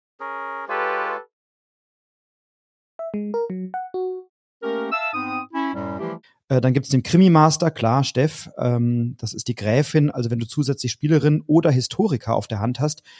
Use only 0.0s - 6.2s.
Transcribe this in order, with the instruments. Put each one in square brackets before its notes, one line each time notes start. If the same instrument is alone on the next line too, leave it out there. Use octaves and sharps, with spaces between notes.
[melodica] C#4 G#4 A#4
[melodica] G#3 F4 C#5 [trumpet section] G4 A4 B4
[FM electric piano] E5
G#3
A#4
F#3
F#5
F#4
[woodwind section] A3 A#3 C#4 G4 A#4
E5 F5 A5 E6
G#2 B3 C4 G5 D#6
C#4 E4
F#2 A2 G3
E3 F3 G3 A3 E4 G4